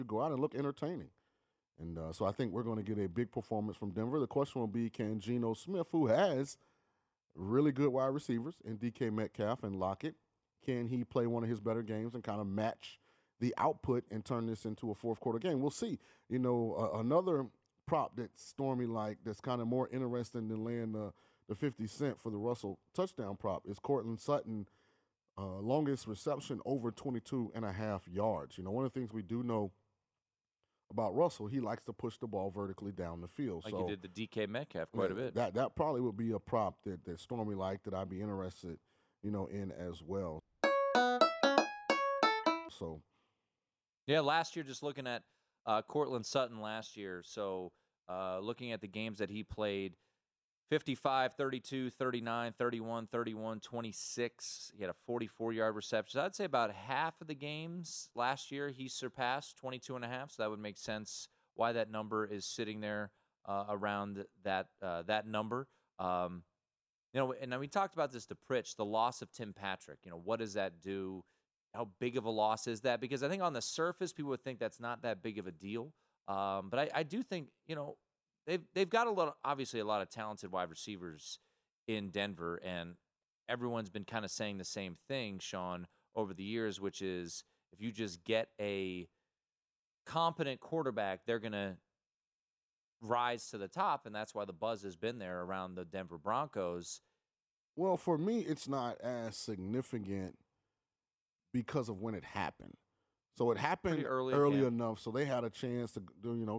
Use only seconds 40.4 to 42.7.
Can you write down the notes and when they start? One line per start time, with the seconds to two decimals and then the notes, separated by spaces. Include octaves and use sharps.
40.64 C#5
40.95 B3
41.21 E5
41.43 C#4
41.58 G#5
41.90 C#5
42.23 A4
42.46 E4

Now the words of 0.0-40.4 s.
You go out and look entertaining. And uh, so I think we're going to get a big performance from Denver. The question will be, can Geno Smith, who has really good wide receivers in DK Metcalf and Lockett, can he play one of his better games and kind of match the output and turn this into a fourth quarter game? We'll see. You know, uh, another prop that Stormy like that's kind of more interesting than laying the, the 50 cent for the Russell touchdown prop is Courtland Sutton. Uh, longest reception over 22 and a half yards. You know, one of the things we do know about Russell, he likes to push the ball vertically down the field. Like so you did the DK Metcalf quite a bit. That that probably would be a prop that, that Stormy liked that I'd be interested, you know, in as well.